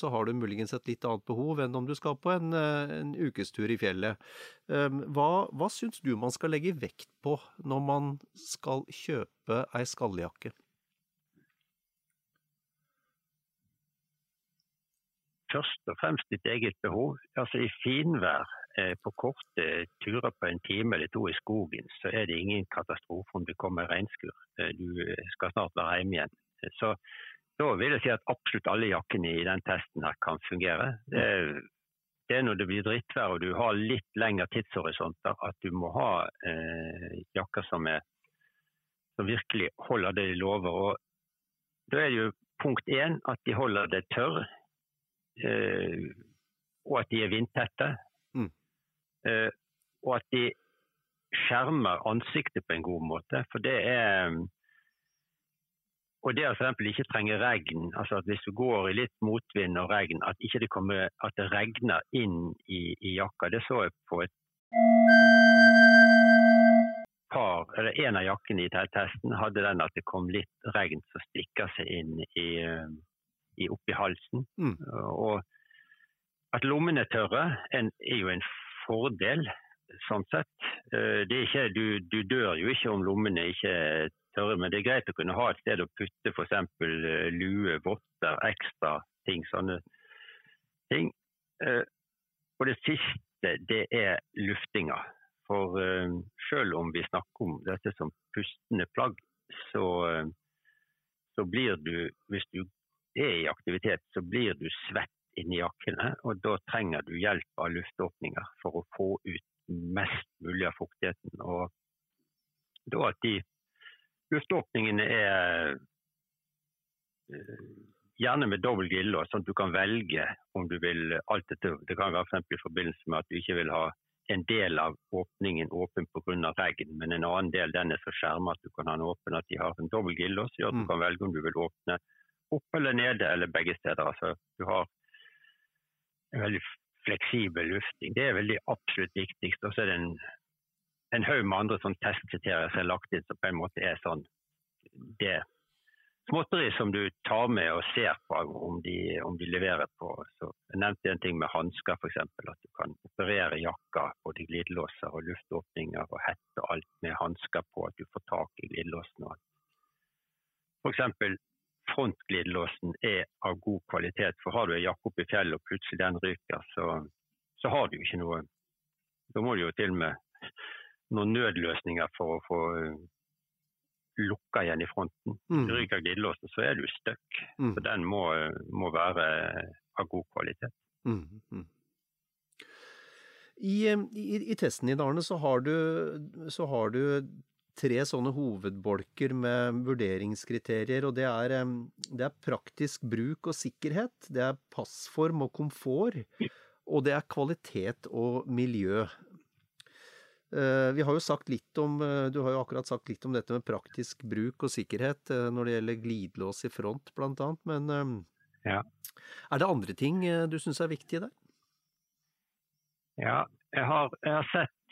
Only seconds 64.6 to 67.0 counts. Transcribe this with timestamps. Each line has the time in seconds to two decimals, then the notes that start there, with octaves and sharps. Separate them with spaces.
64.74 A#3 E5 F5
65.08 G6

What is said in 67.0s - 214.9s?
par, eller En av jakkene i testen hadde den at det kom litt regn som stikker seg inn i, eh, i oppi halsen. Mm. Og at lommene er tørre er jo en fordel, sånn sett. Eh, ikke, du, du, dør jo ikke om lommene ikke er tørre, men det er greit å kunne ha et sted å putte f.eks. lue, votter, ekstra ting. Sånne ting. Og det siste, det er luftinga. For selv om vi snakker om dette som pustende plagg, så, så blir du, hvis du er i aktivitet, så blir du svett inni jakkene. Og da trenger du hjelp av luftåpninger for å få ut mest mulig av fuktigheten. Og da at de luftåpningene er uh, gjerne med dobbel glidelås, sånn at du kan velge om du vil alt dette. Det kan være for i forbindelse med at du ikke vil ha en del av åpningen åpen pga. regn, men en annen del den er så skjermet at du kan ha den åpen at de har en dobbel glidelås. Gjør at du mm. kan velge om du vil åpne opp eller nede eller begge steder. Altså, du har en veldig fleksibel lufting. Det er veldig absolutt viktigste. Og så er det en, en haug med andre sånn testkriterier som er lagt inn som på en måte er sånn det småtteri som du tar med og ser på om de, om de leverer på. Så jeg nevnte en ting med hansker f.eks. At du kan operere jakka, både glidelåser og luftåpninger og hette og alt med hansker på. At du får tak i glidelåsen. F.eks frontglidelåsen er av god kvalitet. For har du en jakke oppi fjellet og plutselig den ryker, så, så, har du ikke noe Da må du jo til og med noen nødløsninger for å få uh, lukka igjen i fronten. Mm. Ryker glidelåsen, så er du stuck. Mm. Så den må, må, være av god kvalitet. Mm. mm. I, i, I, testen din, Arne, så har du, så har du tre sånne hovedbolker med vurderingskriterier, og det er, det er, praktisk bruk og sikkerhet, det er passform og komfort, og det er kvalitet og miljø. Eh, vi har jo sagt litt om, eh, Du har jo akkurat sagt litt om dette med praktisk bruk og sikkerhet eh, når det gjelder glidelås i front, blant annet, men ja. er det andre ting du syns er viktige der? Ja, jeg har, jeg har sett